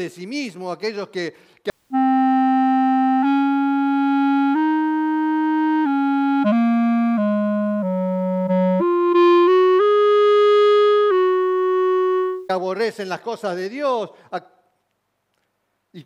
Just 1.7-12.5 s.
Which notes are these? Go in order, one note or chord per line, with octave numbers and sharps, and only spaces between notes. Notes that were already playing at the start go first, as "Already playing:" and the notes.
C4
C#4
D#4
C#4
G#3
A#3
G#3
F#3
F#3
F4
F4
F#4
G#4
F#4